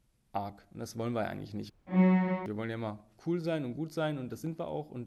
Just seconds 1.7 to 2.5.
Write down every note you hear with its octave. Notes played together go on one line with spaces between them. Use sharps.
F#3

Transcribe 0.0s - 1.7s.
arg. Und das wollen wir eigentlich nicht.